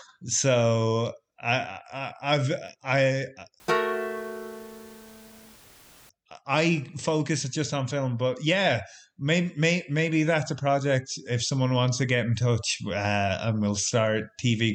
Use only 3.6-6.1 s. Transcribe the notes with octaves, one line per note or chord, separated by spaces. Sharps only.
A3 F#4 A#4 E5